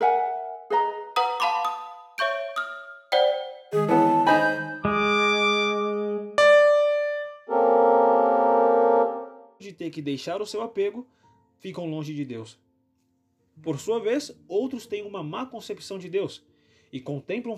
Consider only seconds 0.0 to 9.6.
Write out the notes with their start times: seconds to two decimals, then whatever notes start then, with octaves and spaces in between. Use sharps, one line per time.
0.01 A#4 E5 F#5 G#5
0.70 G#4 B4 D#5 A#5
1.16 B4 F#5 A#5 D#6
1.40 F5 A5 B5 C6 D6
1.65 D#6
2.18 C#5 E5 C#6 G6 D7
2.56 D#6 F6
3.12 C5 D5 F#5 G5
3.73 D#3 G#3 G#4
3.89 E3 B3 C#5 A5
4.27 D#4 C5 D#5 G#5 B5 G6
4.85 G#3 D6
6.38 D5
7.49 A#3 C4 C#4 G4 A4 A#4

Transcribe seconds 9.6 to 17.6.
de ter que deixar o seu apego, ficam longe de Deus. Por sua vez, outros têm uma má concepção de Deus e contemplam